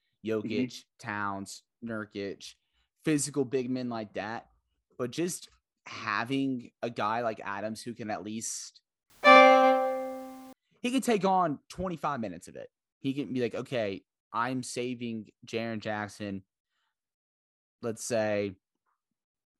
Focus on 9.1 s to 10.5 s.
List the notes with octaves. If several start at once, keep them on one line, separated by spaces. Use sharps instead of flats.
C4 D5